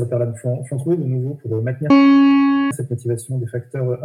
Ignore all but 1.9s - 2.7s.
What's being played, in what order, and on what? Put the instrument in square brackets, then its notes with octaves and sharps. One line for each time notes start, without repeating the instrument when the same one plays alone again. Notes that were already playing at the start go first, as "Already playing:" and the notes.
Already playing: [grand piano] C#4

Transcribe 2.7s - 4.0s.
cette motivation, des facteurs